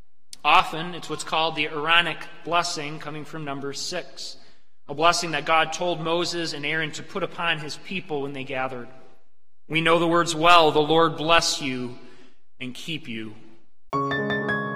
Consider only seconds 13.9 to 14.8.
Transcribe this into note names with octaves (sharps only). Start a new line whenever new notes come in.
C#3 C#6
A6
G#3
A6
G#3
G#6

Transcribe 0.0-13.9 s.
Often, it's what's called the Aaronic blessing, coming from number six. A blessing that God told Moses and Aaron to put upon his people when they gathered. We know the words well the Lord bless you and keep you.